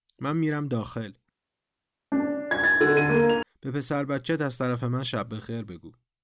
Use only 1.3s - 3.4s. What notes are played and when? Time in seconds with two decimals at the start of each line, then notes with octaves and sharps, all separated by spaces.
2.12 D4
2.51 G#6
2.64 A6
2.81 D3
2.97 D#7
3.09 A#3
3.29 F7